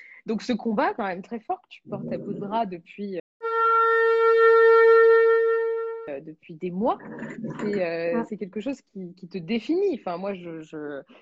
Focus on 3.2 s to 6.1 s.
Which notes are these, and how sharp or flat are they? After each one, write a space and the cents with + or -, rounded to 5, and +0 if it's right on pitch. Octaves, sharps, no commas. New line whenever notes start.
A#4 -40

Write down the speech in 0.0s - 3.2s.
donc, ce combat, quand même très fort, que tu portes à bout de bras depuis,